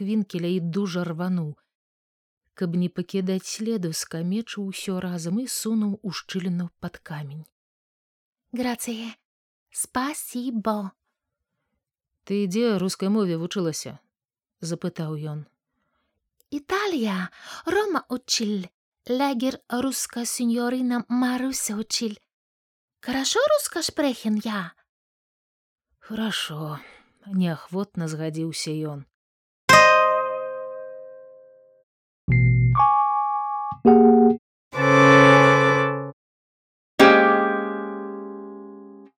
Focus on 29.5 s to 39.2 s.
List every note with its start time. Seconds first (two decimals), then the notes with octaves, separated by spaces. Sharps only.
29.69 C5 D#5
32.28 A1 B2 C7
32.75 G#5 C#6 D6
33.85 A#3 G4 G#4 F#5
34.77 C#3 C#4 A4 B4 C5 D6
36.99 G#3 A#3 C#4 G4 C5 G5